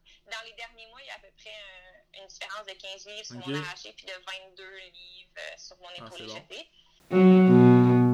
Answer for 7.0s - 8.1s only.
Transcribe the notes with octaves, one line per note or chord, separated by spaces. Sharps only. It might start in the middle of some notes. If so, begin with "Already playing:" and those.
F#3
B2